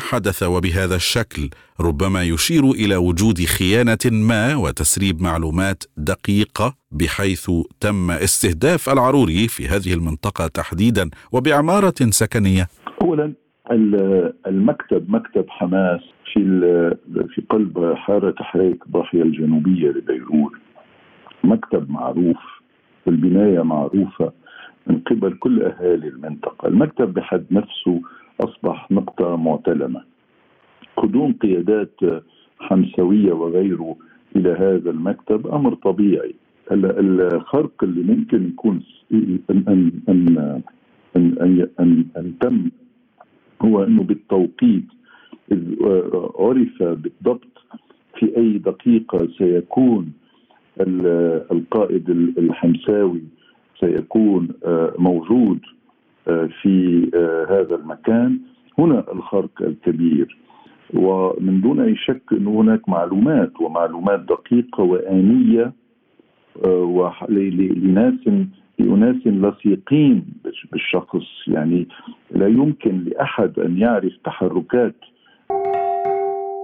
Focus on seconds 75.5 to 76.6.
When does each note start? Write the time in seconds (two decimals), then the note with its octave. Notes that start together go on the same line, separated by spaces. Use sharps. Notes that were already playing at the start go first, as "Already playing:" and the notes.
Already playing: G4 F5 G5
75.65 G5
75.74 F5
76.05 G4 G5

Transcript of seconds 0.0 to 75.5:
حدث وبهذا الشكل ربما يشير إلى وجود خيانة ما وتسريب معلومات دقيقة بحيث تم استهداف العروري في هذه المنطقة تحديدا وبعمارة سكنية؟ اولا المكتب مكتب حماس في في قلب حارة حريك ضاحيه الجنوبية لبيروت مكتب معروف والبنايه معروفة من قبل كل أهالي المنطقة، المكتب بحد نفسه أصبح نقطة معتلمة. قدوم قيادات حمسويه وغيره إلى هذا المكتب أمر طبيعي. الخرق اللي ممكن يكون ان ان ان ان, أن, أن تم هو إنه بالتوقيت إذ عرف بالضبط في أي دقيقة سيكون القائد الحمساوي سيكون آه، موجود آه، في آه، هذا المكان. هنا الخرق الكبير. ومن دون أي شك إن هناك معلومات ومعلومات دقيقة وآنية لناس لأناس لصيقين بالشخص. يعني لا يمكن لأحد أن يعرف تحركات